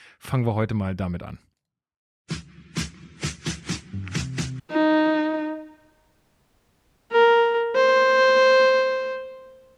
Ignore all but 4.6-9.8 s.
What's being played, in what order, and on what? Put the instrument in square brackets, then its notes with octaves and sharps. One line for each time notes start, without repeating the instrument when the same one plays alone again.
[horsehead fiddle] D#4
[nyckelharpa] A#4
C5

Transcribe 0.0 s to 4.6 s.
fangen wir heute mal damit an.